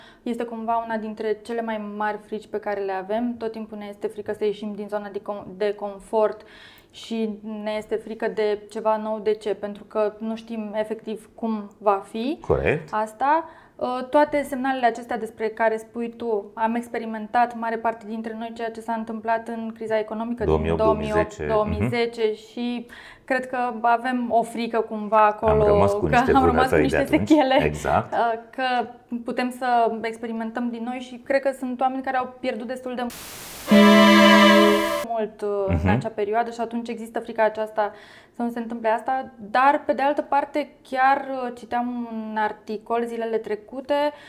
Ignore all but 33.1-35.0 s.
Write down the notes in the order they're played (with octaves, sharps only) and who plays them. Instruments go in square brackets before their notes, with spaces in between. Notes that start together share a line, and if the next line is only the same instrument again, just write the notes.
[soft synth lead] G#3 [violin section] E4 D5 C6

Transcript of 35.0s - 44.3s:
mult uh-huh. în mhm. acea perioadă și atunci există frica aceasta să nu se întâmple asta, dar pe de altă parte chiar uh, citeam un articol zilele trecute